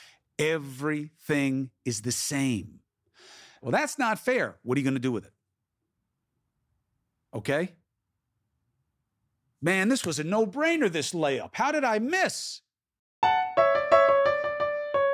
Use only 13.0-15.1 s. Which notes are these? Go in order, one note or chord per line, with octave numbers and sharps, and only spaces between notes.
F#5 A5
C#5 E5
D5
C#5 E5
C#5
D5
D5
D5
C#5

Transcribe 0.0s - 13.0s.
Everything is the same. Well, that's not fair. What are you going to do with it? Okay? Man, this was a no brainer, this layup. How did I miss?